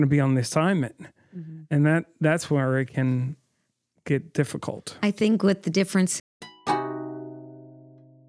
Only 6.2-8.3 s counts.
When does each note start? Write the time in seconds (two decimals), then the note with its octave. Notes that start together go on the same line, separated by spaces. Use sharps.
6.42 B5
6.67 C3 D#4 F#4 G4 G#5 B5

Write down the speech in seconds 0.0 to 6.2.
to be on the assignment. Mm-hmm. And that that's where it can get difficult. I think what the difference